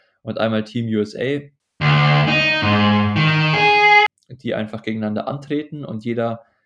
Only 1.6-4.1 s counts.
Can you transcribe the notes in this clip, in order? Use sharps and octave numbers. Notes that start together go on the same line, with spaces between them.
D2
D#4
G#2
D#3
G#4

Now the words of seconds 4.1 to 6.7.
die einfach gegeneinander antreten und jeder